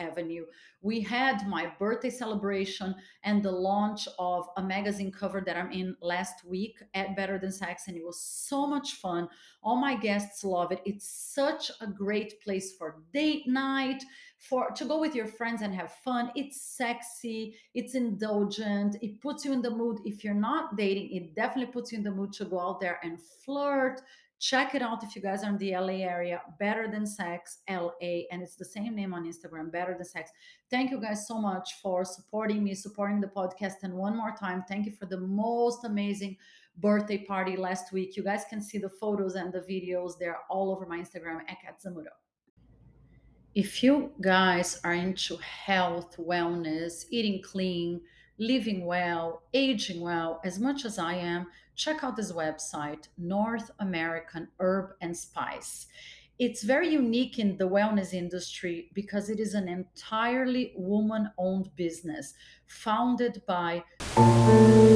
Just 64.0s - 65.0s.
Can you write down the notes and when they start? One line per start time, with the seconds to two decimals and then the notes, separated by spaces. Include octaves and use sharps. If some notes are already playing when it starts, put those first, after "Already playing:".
64.17 A#2 A5
64.46 A3
64.77 A3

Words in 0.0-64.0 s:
Avenue. We had my birthday celebration and the launch of a magazine cover that I'm in last week at Better Than Sex, and it was so much fun. All my guests love it. It's such a great place for date night, for to go with your friends and have fun. It's sexy, it's indulgent, it puts you in the mood. If you're not dating, it definitely puts you in the mood to go out there and flirt Check it out if you guys are in the LA area, Better Than Sex LA, and it's the same name on Instagram, Better Than Sex. Thank you guys so much for supporting me, supporting the podcast. And one more time, thank you for the most amazing birthday party last week. You guys can see the photos and the videos. They're all over my Instagram at Kat. If you guys are into health, wellness, eating clean, living well, aging well, as much as I am, check out this website, North American Herb and Spice. It's very unique in the wellness industry because it is an entirely woman owned business founded by